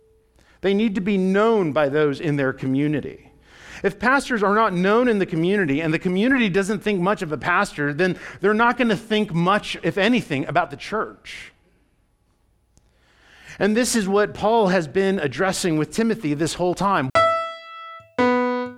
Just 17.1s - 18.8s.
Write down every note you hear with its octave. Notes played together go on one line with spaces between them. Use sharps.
E5
B3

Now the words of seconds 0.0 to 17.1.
They need to be known by those in their community. If pastors are not known in the community and the community doesn't think much of a pastor, then they're not going to think much, if anything, about the church. And this is what Paul has been addressing with Timothy this whole time.